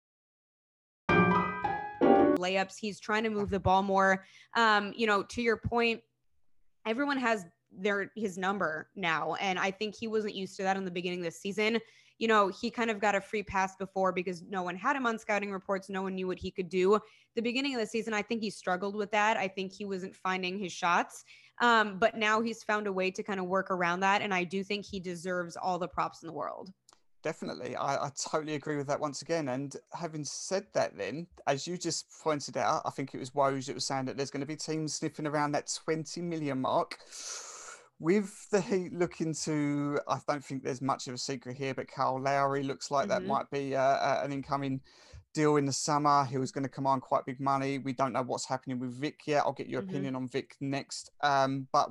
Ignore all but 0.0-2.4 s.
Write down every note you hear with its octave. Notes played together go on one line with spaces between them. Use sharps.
A#1 F#3 D6 G6 D7
B5 D#6
G#5
A#3 C#4 D4 G4
D4 F#4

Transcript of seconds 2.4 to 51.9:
layups. He's trying to move the ball more. Um, you know, to your point, everyone has their his number now. And I think he wasn't used to that in the beginning of the season you know, he kind of got a free pass before because no one had him on scouting reports. No one knew what he could do. The beginning of the season, I think he struggled with that. I think he wasn't finding his shots. Um, but now he's found a way to kind of work around that. And I do think he deserves all the props in the world. Definitely. I, I, totally agree with that once again. And having said that, then, as you just pointed out, I think it was Woj that was saying that there's going to be teams sniffing around that 20 million mark with the Heat looking to, I don't think there's much of a secret here, but Kyle Lowry looks like mm-hmm. that might be uh, an incoming deal in the summer. He was going to command quite big money. We don't know what's happening with Vic yet. I'll get your mm-hmm. opinion on Vic next. Um, but